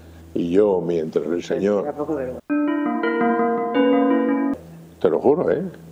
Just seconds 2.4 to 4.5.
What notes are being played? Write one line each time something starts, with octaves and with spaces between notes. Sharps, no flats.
D4
E4
A#3
E4 A#4
A#3
A#3
A#3
C#4 B4
A#3
E4
C#4